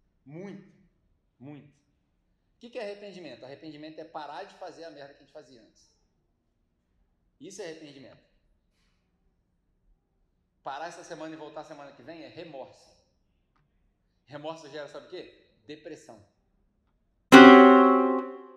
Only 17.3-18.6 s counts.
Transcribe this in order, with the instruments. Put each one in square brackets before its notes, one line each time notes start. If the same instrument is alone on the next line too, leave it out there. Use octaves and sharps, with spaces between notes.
[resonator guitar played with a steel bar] C4 C#4 F#4 G4 C#5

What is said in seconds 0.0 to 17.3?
Muito, muito. O que é arrependimento? Arrependimento é parar de fazer a merda que a gente fazia antes. Isso é arrependimento. Parar essa semana e voltar semana que vem é remorso. Remorso gera, sabe o quê? Depressão.